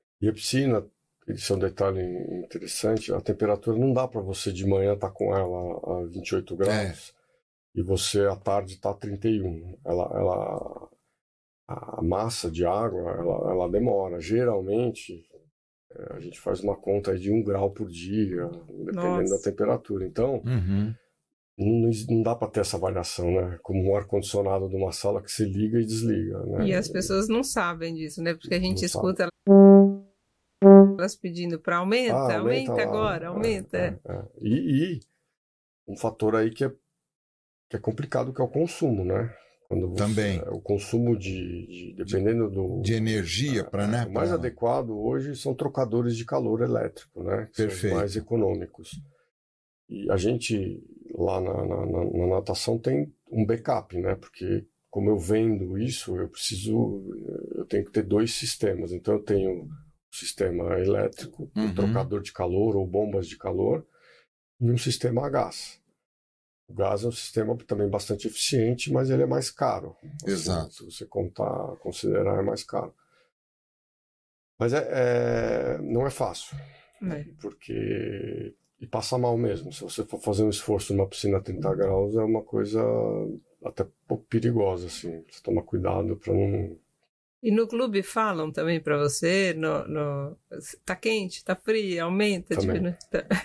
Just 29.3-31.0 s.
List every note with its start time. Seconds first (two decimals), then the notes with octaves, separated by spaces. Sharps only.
29.48 G3
30.63 G3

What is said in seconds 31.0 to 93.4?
elas pedindo para aumenta, ah, aumenta, aumenta agora, é, aumenta. É, é. E, e, um fator aí que é, que é complicado, que é o consumo, né? Quando você, Também. O consumo de, de dependendo do... De energia, para né? O mais pra... adequado hoje são trocadores de calor elétrico, né? Que Perfeito. São mais econômicos. E a gente, lá na, na, na, natação, tem um backup, né? Porque como eu vendo isso, eu preciso, eu tenho que ter dois sistemas. Então eu tenho o sistema elétrico, uhum. um trocador de calor ou bombas de calor, e um sistema a gás. O gás é um sistema também bastante eficiente, mas ele é mais caro. Assim, Exato. Se você contar, considerar, é mais caro. Mas é, é não é fácil. É. Porque. E passa mal mesmo. Se você for fazer um esforço numa piscina a 30 graus, é uma coisa até um pouco perigosa, assim. Você toma cuidado para não e no clube falam também para você, no, no, tá quente, tá frio, aumenta. Também. Tipo, tá...